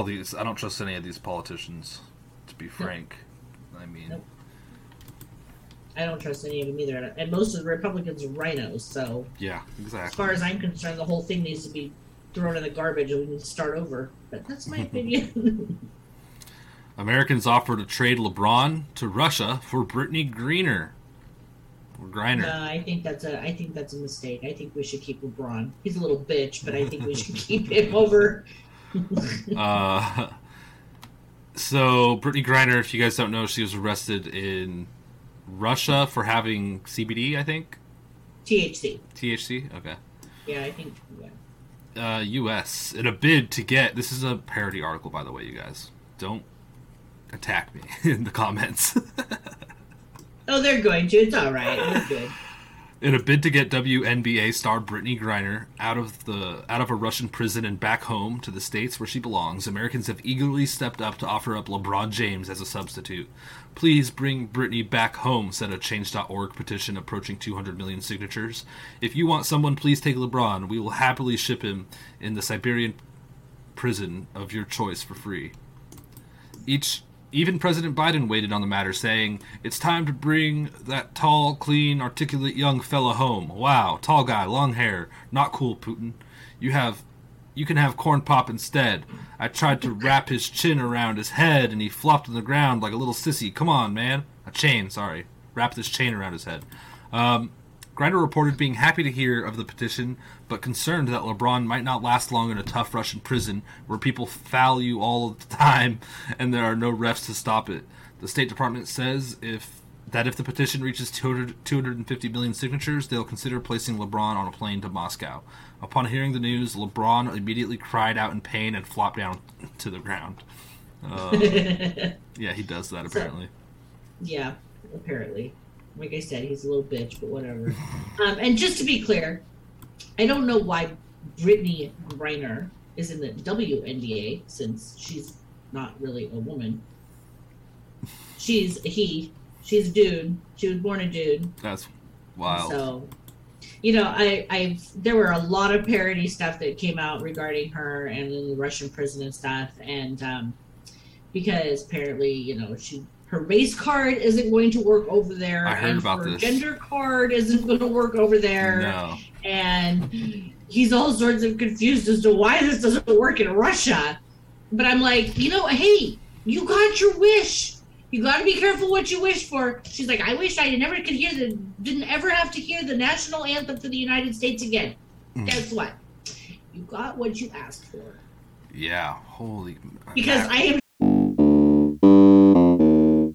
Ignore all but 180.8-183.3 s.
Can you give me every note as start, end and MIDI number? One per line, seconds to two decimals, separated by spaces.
181.01 181.30 31
181.38 181.89 38
182.03 182.50 43
182.55 182.74 41
182.79 183.25 39